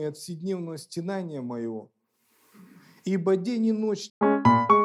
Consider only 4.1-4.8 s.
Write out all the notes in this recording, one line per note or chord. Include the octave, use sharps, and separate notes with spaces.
G#3 C#4
A#2 B5
G#3 C#6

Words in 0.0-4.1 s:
от вседневного стенания моего. Ибо день и ночь